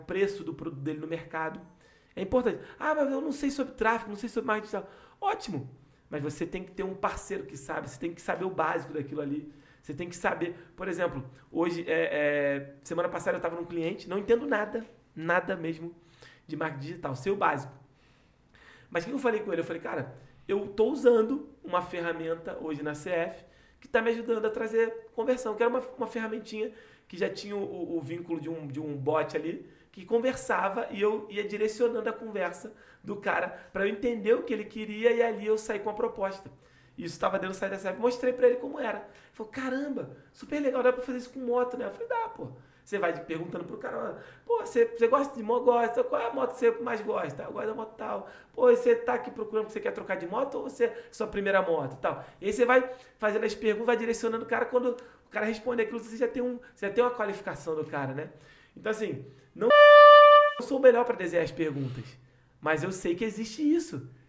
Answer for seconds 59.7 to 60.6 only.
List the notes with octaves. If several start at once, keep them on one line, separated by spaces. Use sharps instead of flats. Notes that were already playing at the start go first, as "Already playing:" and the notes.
Already playing: D5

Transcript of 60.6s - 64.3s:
sou o melhor para desenhar as perguntas, mas eu sei que existe isso.